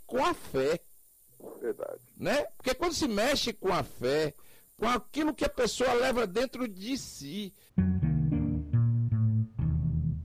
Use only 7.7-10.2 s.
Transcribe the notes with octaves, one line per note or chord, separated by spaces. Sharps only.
F2 F#3
C2 D#3 A#3
D1 D#2 A#3 D4
A#2
A2
E1 D#2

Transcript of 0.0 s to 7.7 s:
com a fé. Verdade. Né? Porque quando se mexe com a fé, com aquilo que a pessoa leva dentro de si,